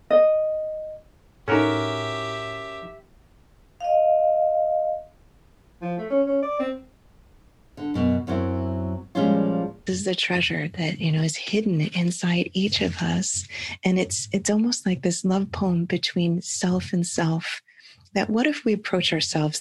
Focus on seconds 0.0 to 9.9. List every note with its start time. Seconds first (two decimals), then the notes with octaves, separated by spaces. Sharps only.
0.10 D#5
1.48 A2 C#4 D#4 F#4 G4 A4 A#4 E5
3.81 D#5 F5
5.82 F3
5.98 A3
6.10 C#4
6.26 C#4
6.42 D5
6.59 C4
7.77 D3
7.94 F#2 B2
8.27 F#2 F#3 C4 E4
9.15 A#2 F3 G3 G#3 C#4 F4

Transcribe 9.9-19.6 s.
is the treasure that you know is hidden inside each of us. And it's it's almost like this love poem between self and self that what if we approach ourselves